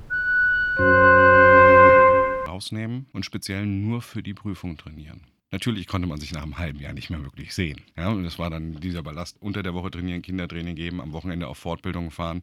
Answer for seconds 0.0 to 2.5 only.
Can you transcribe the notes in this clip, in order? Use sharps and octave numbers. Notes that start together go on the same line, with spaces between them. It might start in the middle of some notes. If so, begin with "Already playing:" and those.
F#6
F#2 C5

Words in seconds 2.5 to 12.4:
rausnehmen und speziell nur für die Prüfung trainieren. Natürlich konnte man sich nach einem halben Jahr nicht mehr wirklich sehen. Ja, und das war dann dieser Ballast. Unter der Woche trainieren, Kindertraining geben, am Wochenende auf Fortbildungen fahren.